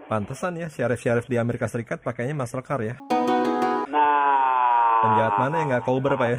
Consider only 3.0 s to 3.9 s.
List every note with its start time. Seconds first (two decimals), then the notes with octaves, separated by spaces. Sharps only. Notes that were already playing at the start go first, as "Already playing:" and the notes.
Already playing: C#4
3.10 B3 D#4
3.27 D#4 F#4
3.45 E4 G#4
3.62 F#4 A#4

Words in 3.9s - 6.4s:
Nah, Penjahat mana yang nggak cover, Pak, ya?